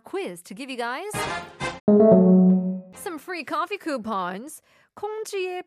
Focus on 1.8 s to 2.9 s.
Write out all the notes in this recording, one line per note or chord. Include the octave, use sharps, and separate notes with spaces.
G#3
A3
F#3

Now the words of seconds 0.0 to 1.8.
quiz to give you guys